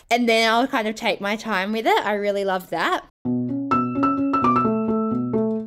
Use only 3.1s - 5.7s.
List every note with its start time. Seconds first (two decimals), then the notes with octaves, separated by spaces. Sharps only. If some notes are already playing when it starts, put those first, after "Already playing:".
3.25 B2
3.49 C#4
3.71 B2 E6
3.95 C#4
4.03 E6
4.17 C#4
4.33 E6
4.42 B2 D6
4.56 E6
4.65 A3
4.88 A3
5.11 B2
5.33 A3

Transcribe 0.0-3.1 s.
and then I'll kind of take my time with it. I really love that.